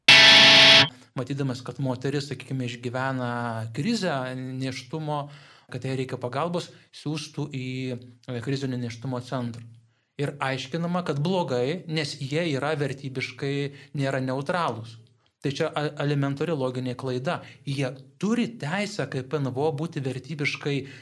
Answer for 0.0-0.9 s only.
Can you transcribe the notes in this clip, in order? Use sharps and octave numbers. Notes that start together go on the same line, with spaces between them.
C#3 A3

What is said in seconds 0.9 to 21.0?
matydamas, kad moteris, sakykime, išgyvena krizę neištumo, kad jai reikia pagalbos, siūstų į krizinio neištumo centrą. Ir aiškinama, kad blogai, nes jie yra vertybiškai, nėra neutralūs. Tai čia elementari loginė klaida. Jie turi teisę kaip NVO būti vertybiškai